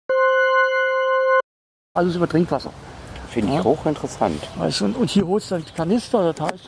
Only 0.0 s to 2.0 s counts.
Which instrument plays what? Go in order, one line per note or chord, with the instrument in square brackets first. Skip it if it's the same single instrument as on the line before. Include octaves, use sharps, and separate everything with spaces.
[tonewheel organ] C5 C6 F#6